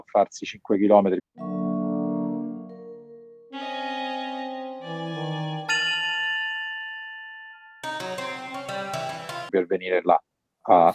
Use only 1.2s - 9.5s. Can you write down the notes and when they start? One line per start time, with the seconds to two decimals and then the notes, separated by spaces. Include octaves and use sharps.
1.38 D3 F#3 A#3 E5 C#6
2.70 A#4
3.53 C4 C#4 D#5
4.82 E3 D5 G#5
5.15 D#3
5.69 A5 F6 A6 D#7 F7 F#7
7.84 D#4
8.00 F#3
8.18 C4
8.54 C#4
8.69 G3
8.94 E3
9.09 E3
9.29 F4